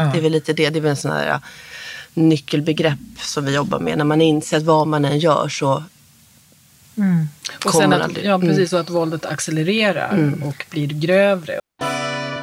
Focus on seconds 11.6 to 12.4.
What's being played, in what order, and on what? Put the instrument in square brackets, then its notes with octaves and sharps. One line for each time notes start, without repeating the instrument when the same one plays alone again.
[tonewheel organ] C#3 [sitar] B3 E4 [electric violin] B4 D5